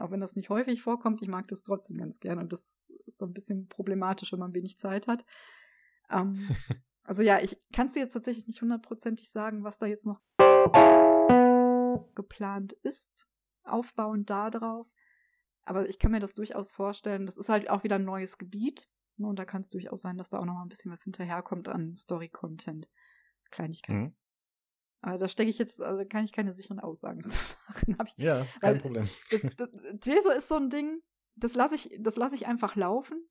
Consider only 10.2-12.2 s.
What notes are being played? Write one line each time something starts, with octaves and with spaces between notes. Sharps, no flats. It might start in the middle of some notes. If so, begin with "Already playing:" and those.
G4 C5 D5
E4 G#4 C#5 F5 A5
B3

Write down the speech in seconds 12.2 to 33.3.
geplant ist, aufbauend darauf. Aber ich kann mir das durchaus vorstellen. Das ist halt auch wieder ein neues Gebiet. Ne, und da kann es durchaus sein, dass da auch noch mal ein bisschen was hinterherkommt an Story-Content. Kleinigkeiten. Mhm. Aber da stecke ich jetzt, also kann ich keine sicheren Aussagen zu machen. Ich, ja, kein Problem. Teso ist so ein Ding, das lasse ich, das lasse ich einfach laufen.